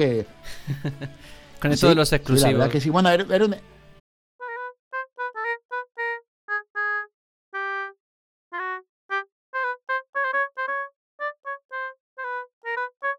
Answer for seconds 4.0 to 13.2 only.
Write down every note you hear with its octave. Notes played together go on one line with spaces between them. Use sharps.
B4
A#4
B4
C5
B4
A4
A#4
B4
A#4
G#4
G#4
G4
F4
F#4
G4
C5
B4
C5
C#5
C5
C#5
C5
C#5
D5
C#5
C5
C5
B4
A#4
B4
C#5